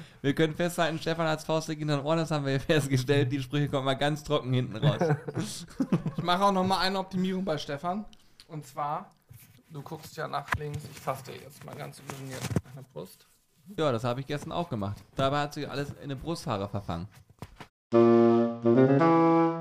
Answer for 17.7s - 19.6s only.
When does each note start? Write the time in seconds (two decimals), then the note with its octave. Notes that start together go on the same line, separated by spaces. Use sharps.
17.93 A#2
18.64 A#2
18.75 C3
18.87 C#3
18.99 E3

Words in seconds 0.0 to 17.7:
wir können festhalten, Stefan hat Faustdick in den Ohren, das haben wir festgestellt. Die Sprüche kommen mal ganz trocken hinten raus. Ich mache auch nochmal eine Optimierung bei Stefan. Und zwar, du guckst ja nach links. Ich fasse dir jetzt mal ganz ungeniert nach der Brust. Ja, das habe ich gestern auch gemacht. Dabei hat sich alles in eine Brusthaare verfangen.